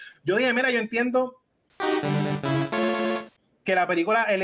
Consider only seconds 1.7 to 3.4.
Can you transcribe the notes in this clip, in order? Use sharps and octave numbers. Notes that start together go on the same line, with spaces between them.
D#4 F#4 G4
D3 G3
C#3 E4
A3 F4 C#5